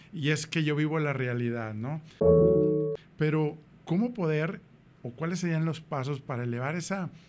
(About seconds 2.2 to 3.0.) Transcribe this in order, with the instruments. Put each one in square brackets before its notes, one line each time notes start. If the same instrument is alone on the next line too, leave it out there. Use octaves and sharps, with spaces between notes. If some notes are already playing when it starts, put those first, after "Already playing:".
[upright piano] E2 A4 C#5
F#3
D#3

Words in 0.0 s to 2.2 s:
y es que yo vivo la realidad, ¿no?